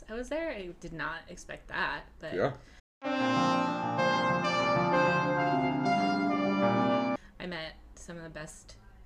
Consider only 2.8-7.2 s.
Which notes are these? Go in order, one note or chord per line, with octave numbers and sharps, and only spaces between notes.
C4 D4
A#2
F3
D4
D4
A#2
F3 C5
C2
F3
A#2 D5
C2
F3
D2 C5
F3
D2
D2 F5
C3
D2
G3 F5
A#1
A#1
G3 D5
G3
A#2
C3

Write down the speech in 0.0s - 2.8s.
I was there. I did not expect that, but Yeah.